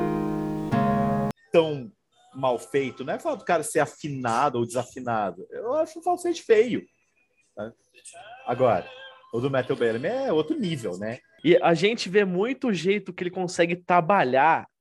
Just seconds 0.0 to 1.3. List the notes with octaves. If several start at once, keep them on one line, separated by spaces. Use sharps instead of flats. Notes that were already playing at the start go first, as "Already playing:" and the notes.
Already playing: D#3 G#3 F4
D#2 C#3 G#3